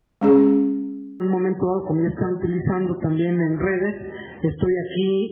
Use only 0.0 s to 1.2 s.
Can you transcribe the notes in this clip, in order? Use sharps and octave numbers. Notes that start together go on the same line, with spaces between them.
G#3 C#4 G#4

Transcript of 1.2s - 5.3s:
un momento dado, como ya están utilizando también en redes, estoy aquí